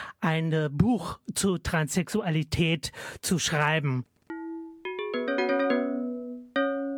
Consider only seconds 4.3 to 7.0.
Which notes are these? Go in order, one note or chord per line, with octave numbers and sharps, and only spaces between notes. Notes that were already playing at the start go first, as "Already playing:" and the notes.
Already playing: E4
F#4
G#4
B3 B4
C#4 C#5
F#4 F#5
C#4 C#5
C#4 C#5
B3 B4
C#4 C#5